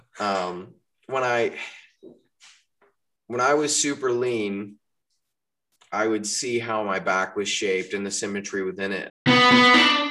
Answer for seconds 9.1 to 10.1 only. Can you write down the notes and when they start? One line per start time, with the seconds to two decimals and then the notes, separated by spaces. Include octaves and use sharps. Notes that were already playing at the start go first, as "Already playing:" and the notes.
9.27 B3
9.52 B3
9.74 D4